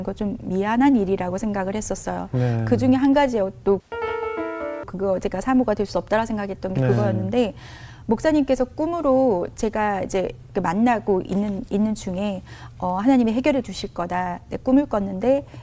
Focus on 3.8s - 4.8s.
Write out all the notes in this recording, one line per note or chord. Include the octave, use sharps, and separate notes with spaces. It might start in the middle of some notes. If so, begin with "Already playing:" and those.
A#4
A4
A#4
A4
E4
D4